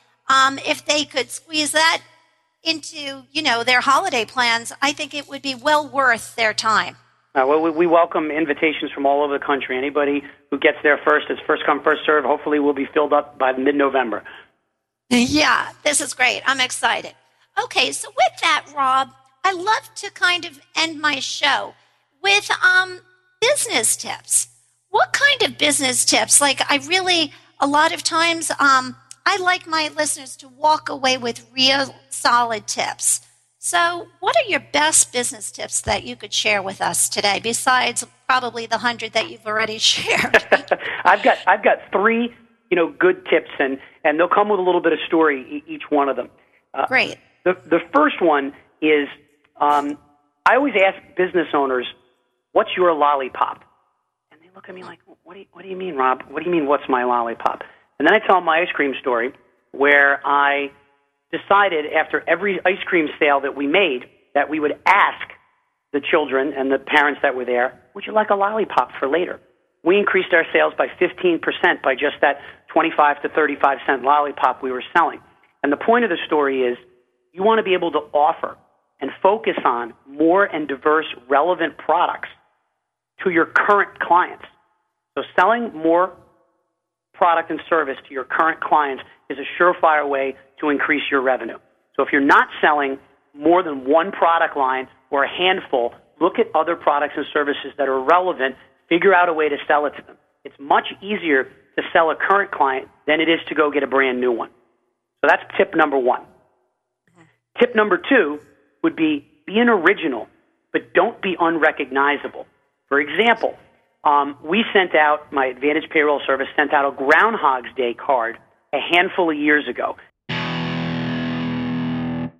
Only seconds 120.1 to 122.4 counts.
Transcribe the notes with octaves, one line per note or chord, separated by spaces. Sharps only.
E2 B2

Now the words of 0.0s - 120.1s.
Um, if they could squeeze that into, you know, their holiday plans, I think it would be well worth their time. Uh, well, we, we welcome invitations from all over the country. Anybody who gets there first, it's first come, first serve. Hopefully, we'll be filled up by mid November. Yeah, this is great. I'm excited. Okay, so with that, Rob, I love to kind of end my show with um, business tips. What kind of business tips? Like, I really, a lot of times, um, I like my listeners to walk away with real solid tips. So, what are your best business tips that you could share with us today, besides probably the hundred that you've already shared? I've got I've got three you know, good tips, and and they'll come with a little bit of story each one of them. Uh, Great. The the first one is um, I always ask business owners, "What's your lollipop?" And they look at me like, "What do you, what do you mean, Rob? What do you mean, what's my lollipop?" And then I tell them my ice cream story where I decided after every ice cream sale that we made that we would ask the children and the parents that were there, would you like a lollipop for later? We increased our sales by 15% by just that 25 to 35 cent lollipop we were selling. And the point of the story is you want to be able to offer and focus on more and diverse, relevant products to your current clients. So selling more product and service to your current clients is a surefire way to increase your revenue. So if you're not selling more than one product line or a handful, look at other products and services that are relevant, figure out a way to sell it to them. It's much easier to sell a current client than it is to go get a brand new one. So that's tip number one. Tip number two would be be an original, but don't be unrecognizable. For example, um, we sent out, my Advantage Payroll Service sent out a Groundhog's Day card a handful of years ago.